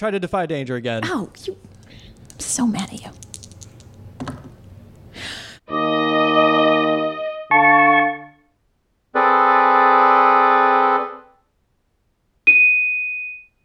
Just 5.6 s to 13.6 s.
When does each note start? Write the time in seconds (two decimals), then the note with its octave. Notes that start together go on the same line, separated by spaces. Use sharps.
5.71 D#2 D#5 D6
7.51 D3 F5 A5 C#6
9.15 C4 G#4 A4 B4 D5
12.47 D#7